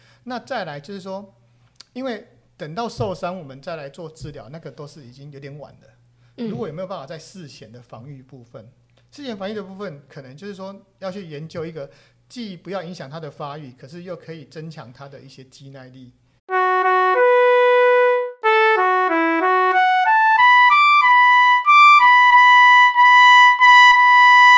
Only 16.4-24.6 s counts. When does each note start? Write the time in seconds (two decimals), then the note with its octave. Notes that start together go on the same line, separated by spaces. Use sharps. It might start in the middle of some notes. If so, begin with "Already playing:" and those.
16.51 F#4
16.84 F#4
17.16 B4
18.45 A4
18.77 F#4
19.09 E4
19.41 F#4
19.73 F#5
20.06 A5
20.38 B5
20.71 D6
21.02 B5
21.67 D6
22.00 B5
22.32 B5
22.97 B5
23.61 B5
23.94 B5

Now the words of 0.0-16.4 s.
那再来就是说，因为等到受伤我们再来做治疗，那个都是已经有点晚了。嗯如果有没有办法在事前的防御部分，事前防御的部分，可能就是说要去研究一个既不要影响他的发育，可是又可以增强他的一些肌耐力